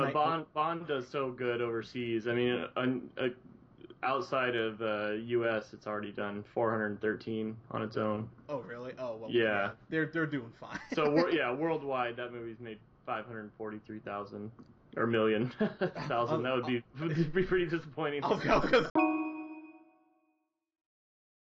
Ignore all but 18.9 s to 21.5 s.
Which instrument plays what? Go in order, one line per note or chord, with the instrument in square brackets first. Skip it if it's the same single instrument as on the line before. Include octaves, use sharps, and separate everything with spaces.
[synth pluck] D#4 E4 F#5 C#6 D#7